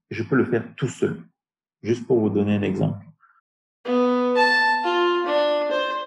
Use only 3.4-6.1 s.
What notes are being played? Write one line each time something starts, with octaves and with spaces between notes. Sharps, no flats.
B3
A5
F4
D4
C5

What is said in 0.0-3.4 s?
Je peux le faire tout seul, juste pour vous donner un exemple.